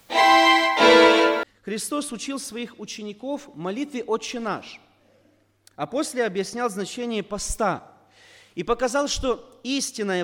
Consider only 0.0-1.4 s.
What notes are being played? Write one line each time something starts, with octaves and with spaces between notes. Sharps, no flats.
E4 G5 C6 B6
A3 A#3 E4 B4 D5 F6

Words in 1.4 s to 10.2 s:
Христос учил своих учеников молитве «Отче наш». А после объяснял значение поста и показал, что истинное